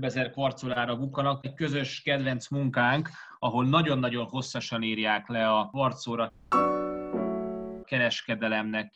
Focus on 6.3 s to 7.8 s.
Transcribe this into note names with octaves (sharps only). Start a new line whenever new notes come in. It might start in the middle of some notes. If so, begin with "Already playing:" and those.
F#3 B3 D4 C#6 E6
F#3 A3 C#4 E4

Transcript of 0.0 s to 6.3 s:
ezer kvarcolára bukkanak. Egy közös kedvenc munkánk, ahol nagyon-nagyon hosszasan írják le a kvarcóra